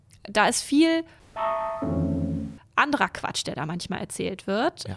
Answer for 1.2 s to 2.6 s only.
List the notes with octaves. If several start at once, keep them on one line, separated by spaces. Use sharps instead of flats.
E5 A5 A#5 C#6 D#6 E6
F2 D#3 E3 A3 C4 C#4